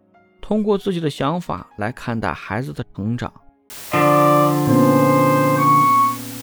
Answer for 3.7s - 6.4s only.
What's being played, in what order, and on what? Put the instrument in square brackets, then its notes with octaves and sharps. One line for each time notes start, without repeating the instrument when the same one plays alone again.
[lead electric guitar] D3 F3 [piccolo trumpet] D5
[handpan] A#2 B3 C#4 [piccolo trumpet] C5
[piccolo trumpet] C#6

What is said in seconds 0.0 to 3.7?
通过自己的想法来看待孩子的成长。